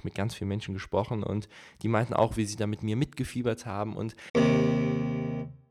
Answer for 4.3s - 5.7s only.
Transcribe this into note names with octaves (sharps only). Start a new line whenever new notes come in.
D#2 C3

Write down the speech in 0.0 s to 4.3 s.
mit ganz vielen Menschen gesprochen. Und die meinten auch, wie sie da mit mir mitgefiebert haben. Und